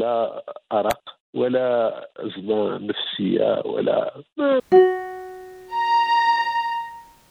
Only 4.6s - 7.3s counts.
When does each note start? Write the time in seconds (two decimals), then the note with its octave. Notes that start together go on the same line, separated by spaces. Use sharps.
4.72 F#4
5.73 A#5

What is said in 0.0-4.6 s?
لا أرق ولا أزمة نفسية ولا ما,